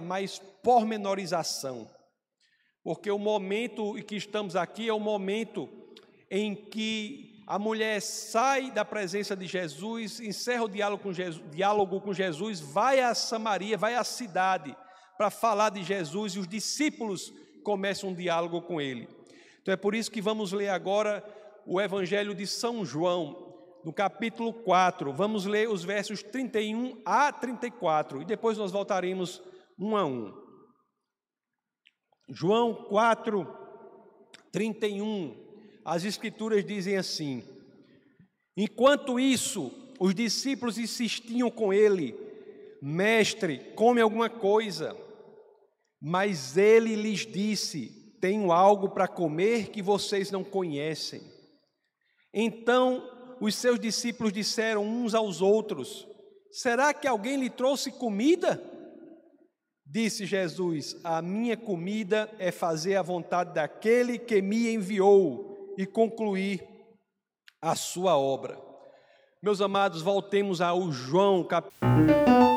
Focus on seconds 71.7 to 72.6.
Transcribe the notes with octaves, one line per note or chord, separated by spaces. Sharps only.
B1
D#3
D4
B3
A5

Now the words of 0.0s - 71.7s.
mais pormenorização. Porque o momento em que estamos aqui é o momento em que a mulher sai da presença de Jesus, encerra o diálogo com Jesus, diálogo com Jesus vai a Samaria, vai à cidade para falar de Jesus e os discípulos começam um diálogo com ele. Então é por isso que vamos ler agora o Evangelho de São João, no capítulo 4. Vamos ler os versos 31 a 34 e depois nós voltaremos um a um. João 4, 31. As Escrituras dizem assim: Enquanto isso, os discípulos insistiam com ele, Mestre, come alguma coisa. Mas ele lhes disse: tenho algo para comer que vocês não conhecem. Então os seus discípulos disseram uns aos outros: Será que alguém lhe trouxe comida? Disse Jesus: A minha comida é fazer a vontade daquele que me enviou e concluir a sua obra. Meus amados, voltemos ao João,